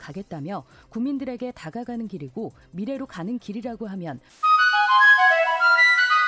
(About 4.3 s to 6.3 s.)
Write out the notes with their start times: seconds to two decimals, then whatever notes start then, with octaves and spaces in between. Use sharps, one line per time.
4.43 D#6
4.58 F#6
4.72 G#5
4.88 C6
4.99 G#6
5.17 F#5
5.30 E5
5.46 B5
5.59 F6
5.77 B6
5.97 F#6
6.09 D#6